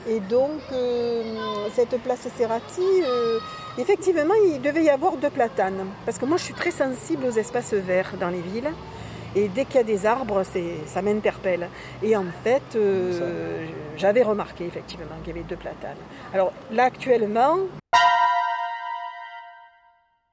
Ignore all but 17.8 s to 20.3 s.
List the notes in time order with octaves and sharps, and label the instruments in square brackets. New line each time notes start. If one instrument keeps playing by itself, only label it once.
[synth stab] F5 A#5 B5 G6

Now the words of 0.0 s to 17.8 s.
Et donc, euh, cette place Serrati, euh, effectivement, il devait y avoir deux platanes. Parce que moi, je suis très sensible aux espaces verts dans les villes. Et dès qu'il y a des arbres, ça m'interpelle. Et en fait, euh, j'avais remarqué effectivement qu'il y avait deux platanes. Alors là, actuellement,